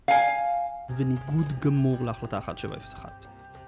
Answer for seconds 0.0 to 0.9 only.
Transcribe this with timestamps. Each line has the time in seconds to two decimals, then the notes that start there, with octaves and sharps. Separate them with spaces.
0.08 F5 G#5